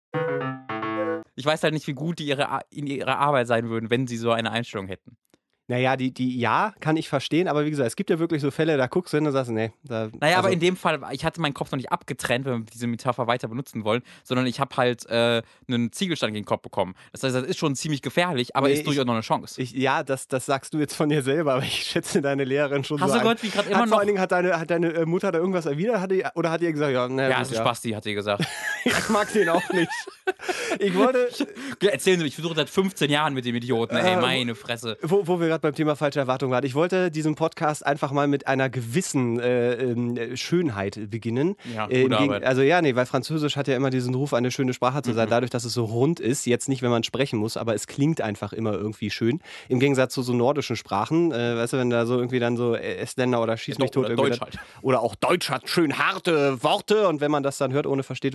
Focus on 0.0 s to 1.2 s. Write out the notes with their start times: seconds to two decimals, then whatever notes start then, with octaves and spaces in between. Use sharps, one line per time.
0.14 D#3 B4
0.28 C#3
0.41 C3
0.69 A2
0.82 A2
0.97 C5
1.05 B4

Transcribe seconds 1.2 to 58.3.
Ich weiß halt nicht, wie gut die ihre, in ihrer Arbeit sein würden, wenn sie so eine Einstellung hätten. Naja, die, die, ja, kann ich verstehen, aber wie gesagt, es gibt ja wirklich so Fälle, da guckst du hin und sagst, nee, da. Naja, aber also- in dem Fall, ich hatte meinen Kopf noch nicht abgetrennt, wenn wir diese Metapher weiter benutzen wollen, sondern ich habe halt äh, einen Ziegelstein gegen den Kopf bekommen. Das heißt, das ist schon ziemlich gefährlich, aber Nee, ist ich- durchaus noch eine Chance. Ich, ja, das, das sagst du jetzt von dir selber, aber ich schätze deine Lehrerin schon Hast so du ein. gehört, wie gerade immer hat Vor noch- allen Dingen hat deine, hat deine äh, Mutter da irgendwas erwidert hat die, oder hat ihr gesagt, ja, ne, ja, gut, ist ein Spasti, hat sie gesagt. Ich mag den auch nicht. Ich wollte, Erzählen Sie mir, ich versuche seit 15 Jahren mit dem Idioten, ey, Äh, meine Fresse. wo, wo wir gerade beim Thema falsche Erwartungen waren, ich wollte diesen Podcast einfach mal mit einer gewissen äh, ähm, Schönheit beginnen. Ja, Äh, Gegen- also ja, nee, weil Französisch hat ja immer diesen Ruf, eine schöne Sprache zu sein, Mhm. dadurch, dass es so rund ist. Jetzt nicht, wenn man sprechen muss, aber es klingt einfach immer irgendwie schön. Im Gegensatz zu so nordischen Sprachen, äh, weißt du, wenn da so irgendwie dann so Estländer oder Schieß mich tot Oder Deutsch halt. oder auch Deutsch hat schön harte Worte und wenn man das dann hört, ohne versteht,